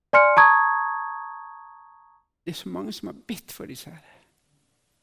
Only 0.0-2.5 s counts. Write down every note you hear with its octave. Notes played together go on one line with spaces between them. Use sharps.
D5 G#5 C6 F6 C#7
A5 A#5 C#6 D#6 G#6